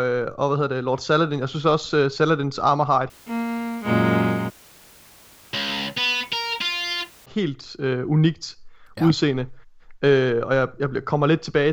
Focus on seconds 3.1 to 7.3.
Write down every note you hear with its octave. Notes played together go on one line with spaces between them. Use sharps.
A#3
F#2 A#2 G#3
C#2
B3
A#4
F4